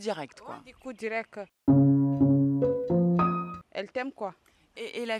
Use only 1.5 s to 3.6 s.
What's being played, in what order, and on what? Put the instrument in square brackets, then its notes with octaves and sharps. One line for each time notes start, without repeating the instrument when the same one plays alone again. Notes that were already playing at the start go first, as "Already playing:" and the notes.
[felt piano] C#3
C#3
B4
F3
D#6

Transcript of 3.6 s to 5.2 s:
elle t'aime quoi? Et, et la